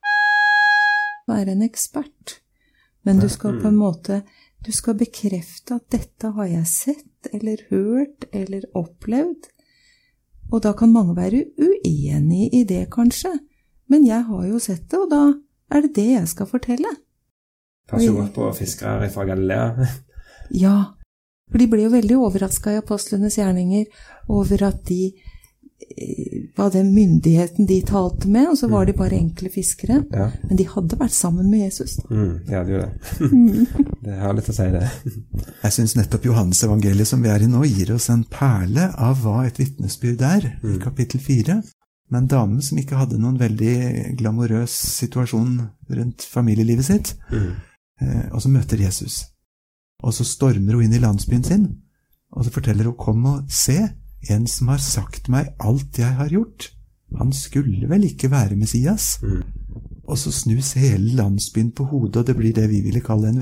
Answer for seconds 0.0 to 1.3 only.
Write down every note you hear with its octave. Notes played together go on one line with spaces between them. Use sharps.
G#5